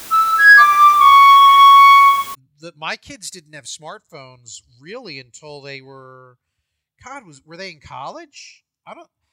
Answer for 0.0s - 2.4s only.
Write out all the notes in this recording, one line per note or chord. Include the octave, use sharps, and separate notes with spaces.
E6
G#6
D6
C#6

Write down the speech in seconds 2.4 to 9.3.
the my kids didn't have smartphones really until they were God was were they in college? I don't.